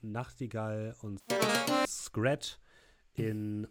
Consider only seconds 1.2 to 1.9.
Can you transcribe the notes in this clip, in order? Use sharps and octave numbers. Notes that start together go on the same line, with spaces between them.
G3 A#3
G#3 A3
A#3
C#4
C4 D4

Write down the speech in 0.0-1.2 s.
Nachtigall und